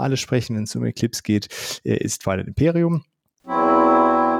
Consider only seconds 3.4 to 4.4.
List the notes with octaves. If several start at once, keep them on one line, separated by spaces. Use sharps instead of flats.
E2 F#3 C4 E4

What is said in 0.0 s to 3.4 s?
alle sprechen, wenn es um Eclipse geht, äh, ist Twilight Imperium.